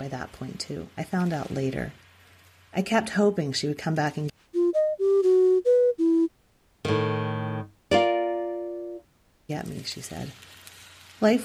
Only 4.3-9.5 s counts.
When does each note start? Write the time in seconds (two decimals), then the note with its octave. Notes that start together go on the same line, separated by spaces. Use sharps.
4.54 F4
4.74 D#5
4.99 G4
5.23 F#4
5.65 B4
5.99 E4
6.85 A2 D#3
7.91 F4 A#4 D5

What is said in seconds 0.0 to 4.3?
by that point, too. I found out later. I kept hoping she would come back and